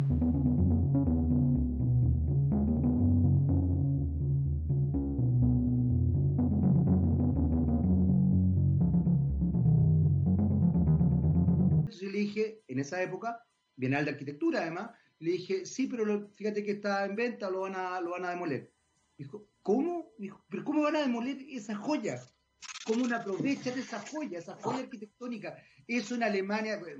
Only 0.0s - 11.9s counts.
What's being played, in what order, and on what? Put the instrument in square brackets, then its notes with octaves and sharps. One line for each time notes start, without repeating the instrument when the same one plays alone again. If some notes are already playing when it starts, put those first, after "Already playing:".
Already playing: [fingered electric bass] C#3
D#2 B3
B3
C#3 C#4
B3
F2 F#3
A#3
C#3
C#4
D#2 B3
C#3 B3
C#2
B2
D#2
C#3
D#2 G#3
A#3
C#3
B3
F#2
C#3
F2 C#4
C#3
D#2
C#3
D#2
C#3
C#2 C#4
B2
C#2 B3
B2
F2
C#3
F2 B3
G#3
C#3 F#3
F3
F2 F#3
A#3
C#3
B3
D#2 C#4
B3
C#3
A#3
F2 F#3
C#3
F#2
C#3
C#2 F3
F3
C#3 F3
C#2
F3
B2 F3
D#3
F#2
C#3
F#2 F#3
G#3
C#3 G#3
F3
D#2 F3
D#3
C#3 F3
F3
F2 D#3
F3
C#3 F3
F#3
D#3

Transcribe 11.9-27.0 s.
Entonces yo le dije, en esa época, Bienal de Arquitectura además, le dije, sí, pero fíjate que está en venta, lo van a, lo van a demoler. Dijo, ¿cómo? Dijo, pero ¿cómo van a demoler esa joya? Cómo uno aprovecha de esa joya, esa joya arquitectónica. Eso en Alemania,